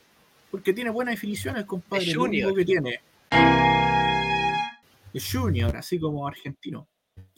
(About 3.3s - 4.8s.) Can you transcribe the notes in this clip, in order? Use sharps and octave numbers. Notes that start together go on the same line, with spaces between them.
C2 C3 E3 A#3 G#5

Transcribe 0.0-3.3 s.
Porque tiene buena definición el compadre. Es junior. que tiene.